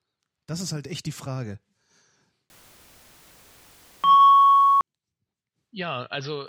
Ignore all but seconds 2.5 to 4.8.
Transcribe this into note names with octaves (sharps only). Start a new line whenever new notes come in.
C#6